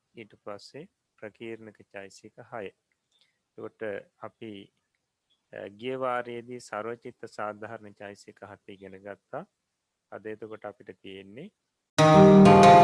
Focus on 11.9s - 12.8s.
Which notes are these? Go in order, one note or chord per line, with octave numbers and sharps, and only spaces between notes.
D#3
G3
C#3 F3
F3